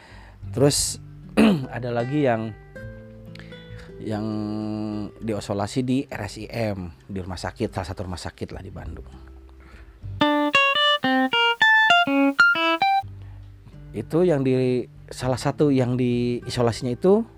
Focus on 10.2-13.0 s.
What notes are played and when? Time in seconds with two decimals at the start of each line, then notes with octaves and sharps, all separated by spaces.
10.21 D4
10.55 C#5
10.75 D5
11.04 C4
11.33 A#4
11.62 A5
11.90 F5
12.07 C#4
12.40 F6
12.55 E4
12.82 G5